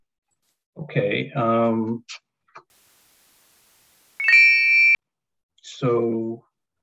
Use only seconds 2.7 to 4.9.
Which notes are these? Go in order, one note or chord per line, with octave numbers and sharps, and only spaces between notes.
A#6 C#7 D7 E7